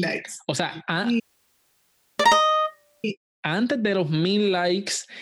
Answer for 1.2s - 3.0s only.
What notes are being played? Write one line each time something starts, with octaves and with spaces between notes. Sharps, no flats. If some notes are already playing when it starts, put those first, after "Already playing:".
D5
A#5
D#5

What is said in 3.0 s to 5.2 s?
antes de los mil likes,